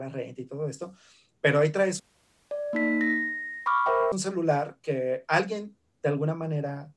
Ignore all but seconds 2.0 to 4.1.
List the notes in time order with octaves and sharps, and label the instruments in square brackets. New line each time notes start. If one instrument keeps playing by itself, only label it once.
[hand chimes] D5
A#3 D#4 B6
A#6
B5 C#6 D6 F6
A#4 C5 E5 G5